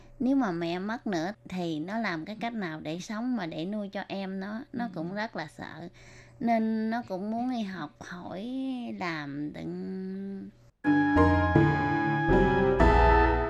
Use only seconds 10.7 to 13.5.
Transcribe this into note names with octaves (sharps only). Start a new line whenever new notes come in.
G2 D3 G#5
F2 D#4 A#4 C6
A2 D3
F#1 C3 F#3 G3
A#1 E2 G#4 E5 A5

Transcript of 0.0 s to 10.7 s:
nếu mà mẹ mất nữa thì nó làm cái cách nào để sống mà để nuôi cho em? Nó nó cũng rất là sợ. Nên nó cũng muốn đi học hỏi làm đừng